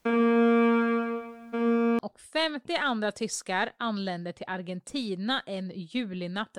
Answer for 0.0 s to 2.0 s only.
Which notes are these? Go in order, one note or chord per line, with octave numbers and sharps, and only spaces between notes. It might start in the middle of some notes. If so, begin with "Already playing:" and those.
A#3
A#3